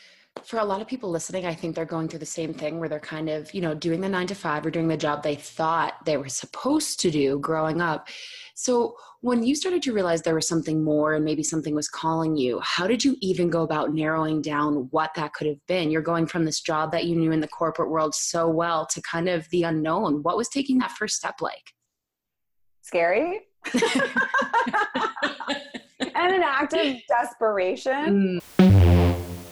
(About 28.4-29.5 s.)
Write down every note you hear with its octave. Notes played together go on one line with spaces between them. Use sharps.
F#3
G2
F2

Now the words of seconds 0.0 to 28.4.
for a lot of people listening, I think they're going through the same thing where they're kind of, you know, doing the nine to five or doing the job they thought they were supposed to do growing up. So, when you started to realize there was something more and maybe something was calling you, how did you even go about narrowing down what that could have been? You're going from this job that you knew in the corporate world so well to kind of the unknown. What was taking that first step like? Scary. and an act of desperation, mm.